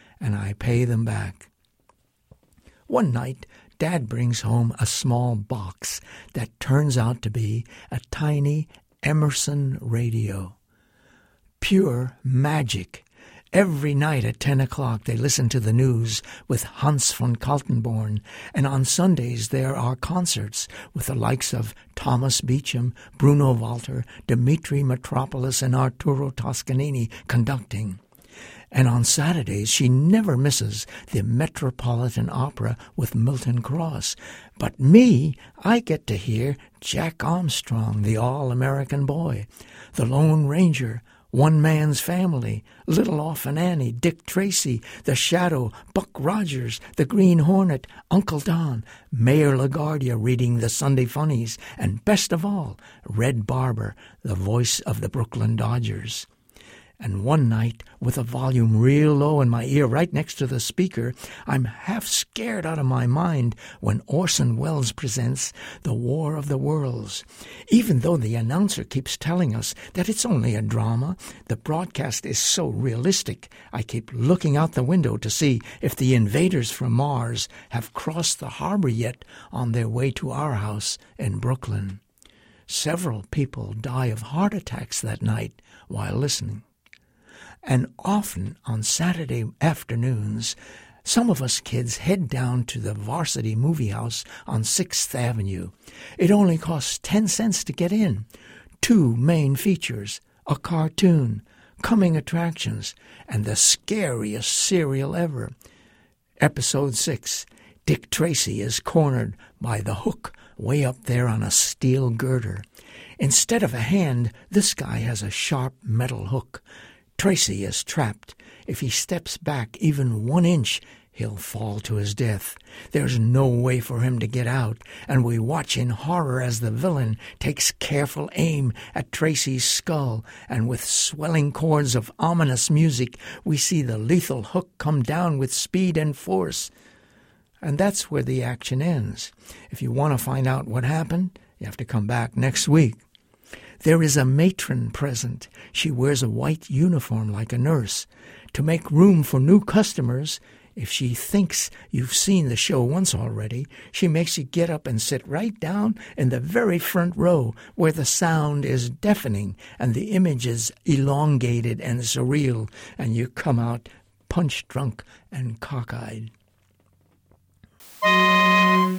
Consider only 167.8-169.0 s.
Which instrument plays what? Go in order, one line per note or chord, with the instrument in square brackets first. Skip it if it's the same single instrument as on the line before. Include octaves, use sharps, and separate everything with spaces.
[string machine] F#3 [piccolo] D#5 [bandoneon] C6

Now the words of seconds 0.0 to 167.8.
and I pay them back. One night, Dad brings home a small box that turns out to be a tiny Emerson radio pure magic. Every night at 10 o'clock they listen to the news with Hans von Kaltenborn, and on Sundays there are concerts with the likes of Thomas Beecham, Bruno Walter, Dimitri Mitropoulos, and Arturo Toscanini conducting. And on Saturdays she never misses the Metropolitan Opera with Milton Cross. But me, I get to hear Jack Armstrong, the All-American Boy, the Lone Ranger, one Man's Family, Little Orphan Annie, Dick Tracy, The Shadow, Buck Rogers, The Green Hornet, Uncle Don, Mayor LaGuardia reading the Sunday Funnies, and best of all, Red Barber, the voice of the Brooklyn Dodgers. And one night, with a volume real low in my ear right next to the speaker, I'm half scared out of my mind when Orson Welles presents The War of the Worlds. Even though the announcer keeps telling us that it's only a drama, the broadcast is so realistic, I keep looking out the window to see if the invaders from Mars have crossed the harbor yet on their way to our house in Brooklyn. Several people die of heart attacks that night while listening. And often on Saturday afternoons, some of us kids head down to the Varsity Movie House on 6th Avenue. It only costs 10 cents to get in. Two main features, a cartoon, coming attractions, and the scariest serial ever. Episode 6 Dick Tracy is cornered by the hook way up there on a steel girder. Instead of a hand, this guy has a sharp metal hook. Tracy is trapped. If he steps back even one inch, he'll fall to his death. There's no way for him to get out, and we watch in horror as the villain takes careful aim at Tracy's skull, and with swelling chords of ominous music, we see the lethal hook come down with speed and force. And that's where the action ends. If you want to find out what happened, you have to come back next week. There is a matron present. She wears a white uniform like a nurse. To make room for new customers, if she thinks you've seen the show once already, she makes you get up and sit right down in the very front row where the sound is deafening and the image is elongated and surreal, and you come out punch drunk and cockeyed.